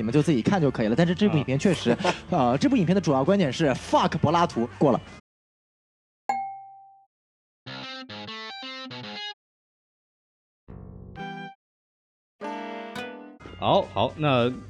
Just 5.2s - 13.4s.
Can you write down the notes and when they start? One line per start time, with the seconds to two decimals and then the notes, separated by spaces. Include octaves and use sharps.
6.29 G5
7.67 C2
7.83 C4
8.10 G#2
8.28 A3
8.50 G5
8.63 C4
8.91 B2
9.03 G#2
9.16 G#4
10.68 F#1 B1
11.17 E3 G3 B3 G5
12.41 G#3 A#3 D4 E4 G#4 D5 A5
12.95 B3 B4